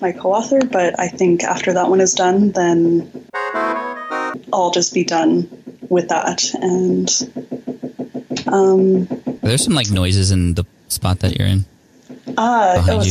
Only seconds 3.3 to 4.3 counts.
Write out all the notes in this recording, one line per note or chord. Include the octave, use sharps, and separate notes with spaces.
G#4 C5 C#5 F#5 A#5
A3 B3 E4 F#4 B4 C5
B3 C#5
D#5
C4 D#4 F#4 A#4 D#6 F6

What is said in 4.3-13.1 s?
I'll just be done with that. And um, there's some like noises in the spot that you're in. Ah, uh, oh, you.